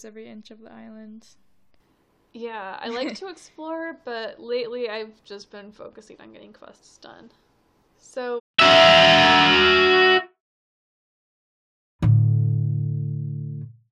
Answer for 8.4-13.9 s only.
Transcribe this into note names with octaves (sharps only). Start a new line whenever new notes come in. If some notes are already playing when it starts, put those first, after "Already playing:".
F#4 E5
A2 D3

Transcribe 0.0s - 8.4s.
every inch of the island. Yeah, I like to explore, but lately I've just been focusing on getting quests done. So